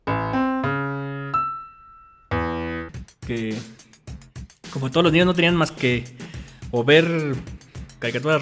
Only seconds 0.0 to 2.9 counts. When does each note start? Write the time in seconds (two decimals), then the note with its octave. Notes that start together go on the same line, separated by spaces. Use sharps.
0.07 A1
0.33 C4
0.63 C#3
1.34 E6
2.31 E2